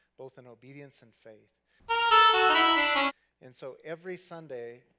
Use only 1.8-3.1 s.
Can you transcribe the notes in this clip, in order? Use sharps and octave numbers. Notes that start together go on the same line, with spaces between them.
A#4
A4
F#4
D#4
E4
D4
C#4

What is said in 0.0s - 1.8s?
both in obedience and faith.